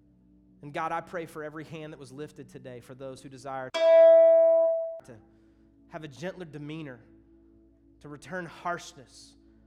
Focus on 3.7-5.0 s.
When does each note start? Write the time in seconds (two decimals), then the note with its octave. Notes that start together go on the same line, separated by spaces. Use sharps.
3.74 E4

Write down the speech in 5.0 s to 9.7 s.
to have a gentler demeanor, to return harshness